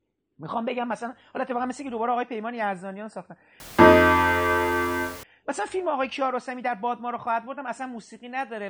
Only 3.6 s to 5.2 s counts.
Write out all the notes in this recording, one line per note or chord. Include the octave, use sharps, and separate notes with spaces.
F2 D#4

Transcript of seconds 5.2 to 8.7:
مثلا فیلم آقای کیارستمی در باد ما رو خواهد بردم اصلا موسیقی نداره.